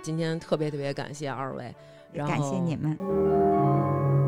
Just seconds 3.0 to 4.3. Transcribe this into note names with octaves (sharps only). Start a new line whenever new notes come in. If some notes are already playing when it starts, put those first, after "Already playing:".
Already playing: G3 C#4 C#5
D#2
G#3 F5
F2
C#6
C#3
C6
G1 C#6
C#4
C#3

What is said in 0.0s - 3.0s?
今天特别特别感谢二位，然后感谢你们。